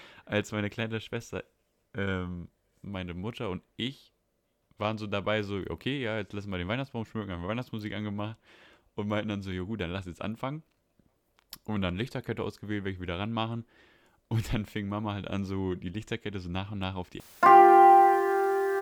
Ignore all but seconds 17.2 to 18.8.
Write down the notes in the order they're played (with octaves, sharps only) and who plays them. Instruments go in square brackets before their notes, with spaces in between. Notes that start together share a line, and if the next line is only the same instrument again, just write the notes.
[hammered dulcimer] F4 G4